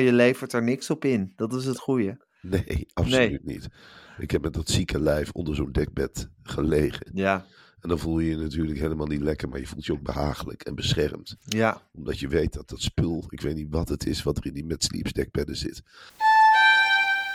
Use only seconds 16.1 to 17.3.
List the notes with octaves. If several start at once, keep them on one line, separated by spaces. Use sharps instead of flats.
A5
G5